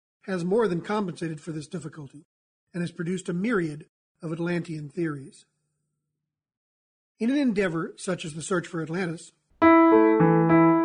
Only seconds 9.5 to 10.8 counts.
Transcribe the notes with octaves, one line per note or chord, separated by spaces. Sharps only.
E4
A3
E3
E4